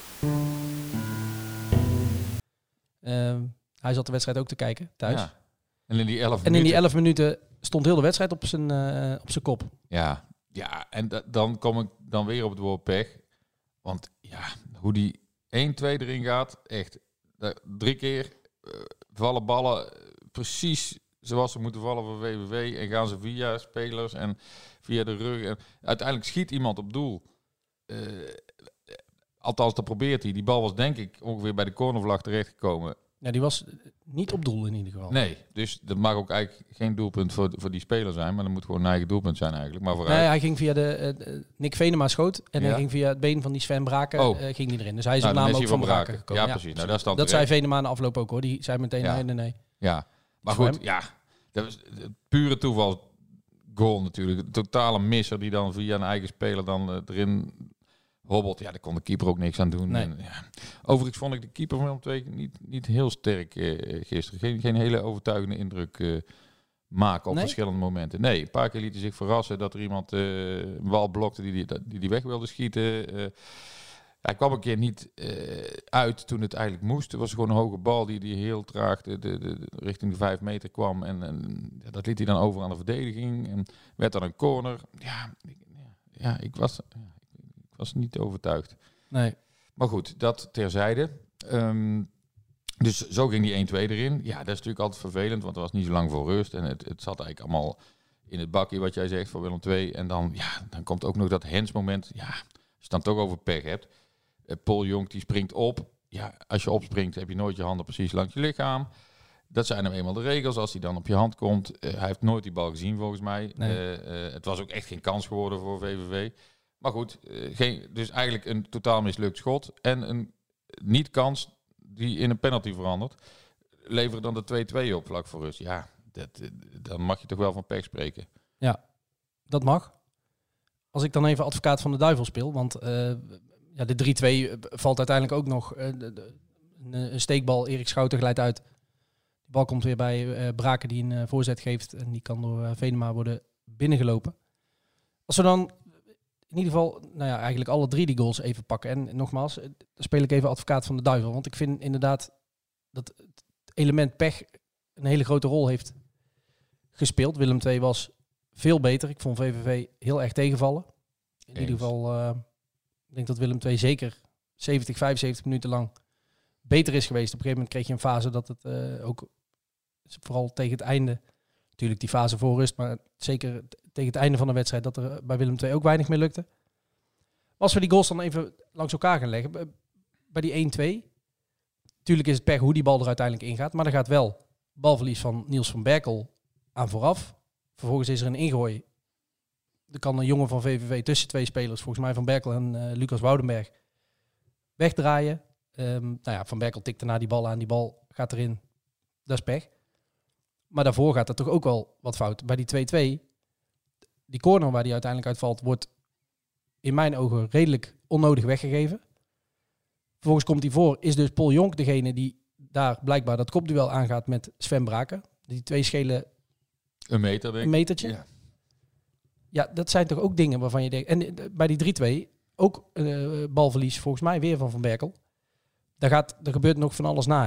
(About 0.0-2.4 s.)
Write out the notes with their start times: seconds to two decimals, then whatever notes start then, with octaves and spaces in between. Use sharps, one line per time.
0.23 D3
0.93 A2
1.72 F#2 B2 B3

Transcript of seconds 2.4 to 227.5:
Ehm, hij zat de wedstrijd ook te kijken, thuis. Ja. En in die 11 En in die 11 minuten stond heel de wedstrijd op zijn, eh, op zijn kop. Ja, ja en da- dan kom ik dan weer op het woord pech. Want ja, hoe die 1-2 erin gaat, echt. Drie keer eh, vallen ballen eh, precies zoals ze moeten vallen voor VVV. En gaan ze via spelers en via de rug. En uiteindelijk schiet iemand op doel. Eh, althans, dat probeert hij. Die bal was denk ik ongeveer bij de cornervlag terechtgekomen. Ja, die was niet op doel in ieder geval. Nee, dus dat mag ook eigenlijk geen doelpunt voor, voor die speler zijn. Maar dat moet gewoon een eigen doelpunt zijn eigenlijk. Maar vooruit. Nee, hij ging via de eh, eh, Nick Venema schoot en Ja. hij ging via het been van die Sven Braken Oh. eh, ging die erin. Dus hij is Nou, op naam is ook van Braken Braken. gekomen. Ja, precies. Nou, dat dat zei. Venema na afloop ook hoor. Die zei meteen Ja. nee, nee, nee. Ja, maar goed, ja. Dat was pure toeval goal natuurlijk. Een totale misser die dan via een eigen speler dan erin hobbelt. Ja, daar kon de keeper ook niks aan doen. Nee. En, ja. Overigens vond ik de keeper van twee niet, niet heel sterk eh, gisteren. Geen, geen hele overtuigende indruk eh, maken op Nee? verschillende momenten. Nee, een paar keer liet hij zich verrassen dat er iemand eh, een bal blokte die die, die die weg wilde schieten. Hij kwam een keer niet uit toen het eigenlijk moest. Het was gewoon een hoge bal die, die heel traag de, de, de, richting de vijf meter kwam. En, en dat liet hij dan over aan de verdediging. En werd dan een corner. Ja, ik, ja, ik, was, ja, was niet overtuigd. nee. Maar goed, dat terzijde. Ehm, dus zo ging die 1-2 erin. Ja, dat is natuurlijk altijd vervelend, want er was niet zo lang voor rust. En het, het zat eigenlijk allemaal in het bakje, wat jij zegt, voor Willem II. En dan, ja, dan komt ook nog dat Hens-moment. Ja, als je het dan toch over pech hebt. Eh, Paul Jonk die springt op. Ja, als je opspringt heb je nooit je handen precies langs je lichaam. Dat zijn nou eenmaal de regels. Als hij dan op je hand komt. eh, hij heeft nooit die bal gezien volgens mij. Nee. Eh, het was ook echt geen kans geworden voor VVV. Maar goed, eh, geen, dus eigenlijk een totaal mislukt schot. En een niet-kans die in een penalty verandert. Leveren dan de 2-2 op vlak voor rust. Ja, dat, eh, dan mag je toch wel van pech spreken. Ja, dat mag. Als ik dan even advocaat van de duivel speel, want eh, ja, de 3-2 valt uiteindelijk ook nog de- een, steekbal. Erik Schouten glijdt uit. De bal komt weer bij Braken die een voorzet geeft en die kan door Venema worden binnengelopen. Als we dan in ieder geval, nou ja, eigenlijk alle drie die goals even pakken. En nogmaals, eh, dan speel ik even advocaat van de duivel, want ik vind inderdaad dat het element pech een hele grote rol heeft gespeeld. Willem II was veel beter. Ik vond VVV heel erg tegenvallen. In Eens. ieder geval, eh, ik denk dat Willem II zeker 70, 75 minuten lang beter is geweest. Op een gegeven moment kreeg je een fase dat het eh, ook, vooral tegen het einde, natuurlijk die fase voor rust, maar zeker tegen het einde van de wedstrijd dat er bij Willem II ook weinig meer lukte. Als we die goals dan even langs elkaar gaan leggen, bij- die 1-2, tuurlijk is het pech hoe die bal er uiteindelijk ingaat, maar er gaat wel balverlies van Niels van Berkel aan vooraf. Vervolgens is er een ingooi. Er kan een jongen van VVV tussen twee spelers, volgens mij Van Berkel en eh, Lucas Woudenberg, wegdraaien. Ehm, nou ja, Van Berkel tikt daarna die bal aan, die bal gaat erin. Dat is pech. Maar daarvoor gaat er toch ook wel wat fout. Bij die 2-2, die corner waar die uiteindelijk uitvalt, wordt in mijn ogen redelijk onnodig weggegeven. Vervolgens komt hij voor, is dus Paul Jonk degene die daar blijkbaar dat kopduel aangaat met Sven Braken. Die twee schelen Een meter, denk een metertje. Ja. Ja. dat zijn toch ook dingen waarvan je denkt... En eh, bij die 3-2 ook eh, balverlies volgens mij weer van Van Berkel. Daar, gaat, er gebeurt nog van alles na.